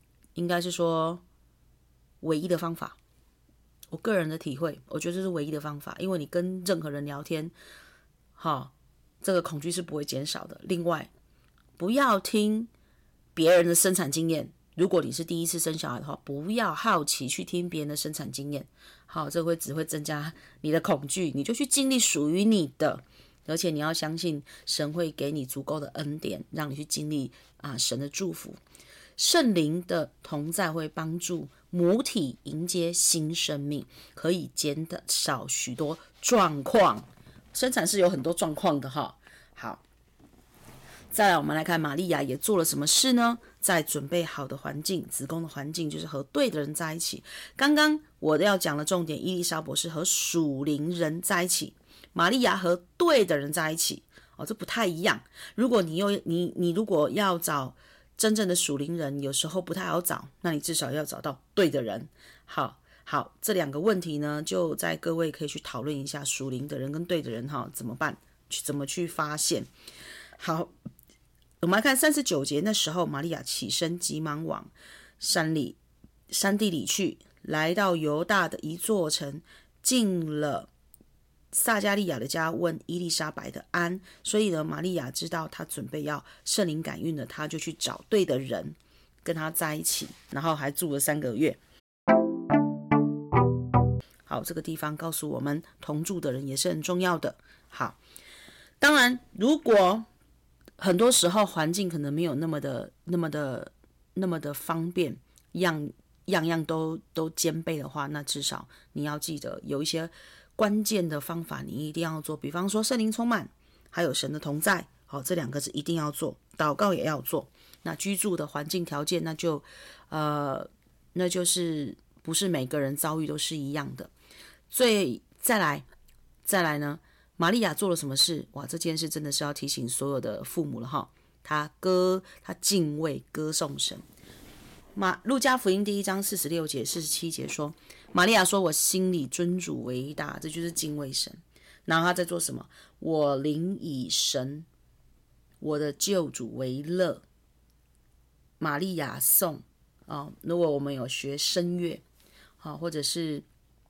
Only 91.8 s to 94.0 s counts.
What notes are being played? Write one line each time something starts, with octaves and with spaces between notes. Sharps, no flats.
F3 A3 C4 E4 G4
D3 A3 D4
D3 A3 D4
E2 B2 G3 B3
E2 B2 G3 B3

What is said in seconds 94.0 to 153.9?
好，这个地方告诉我们，同住的人也是很重要的。好，当然如果。很多时候环境可能没有那么的、那么的、那么的方便，样样样都都兼备的话，那至少你要记得有一些关键的方法，你一定要做。比方说圣灵充满，还有神的同在，好，这两个是一定要做。祷告也要做。那居住的环境条件，那就呃，那就是不是每个人遭遇都是一样的。所以再来，再来呢？玛利亚做了什么事？哇，这件事真的是要提醒所有的父母了哈。他歌，他敬畏歌颂神。马路加福音第一章四十六节、四十七节说，玛利亚说：“我心里尊主为大，这就是敬畏神。”然后他在做什么？我灵以神我的救主为乐，玛利亚颂啊。如果我们有学声乐，好，或者是